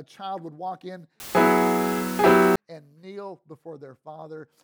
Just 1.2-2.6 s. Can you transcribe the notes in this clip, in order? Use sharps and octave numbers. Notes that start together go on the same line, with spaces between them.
F#3 B3 E4 G#4
G#4
F#3 B3 E4 G4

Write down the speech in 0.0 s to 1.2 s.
child would walk in